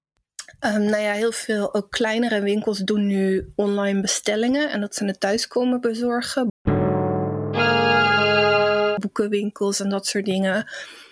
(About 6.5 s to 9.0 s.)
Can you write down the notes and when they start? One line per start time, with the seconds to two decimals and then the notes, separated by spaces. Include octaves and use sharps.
6.67 G#2 D3 F#3
7.55 A#3 G#4 F6
8.18 G#3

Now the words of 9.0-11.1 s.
Boekenwinkels en dat soort dingen.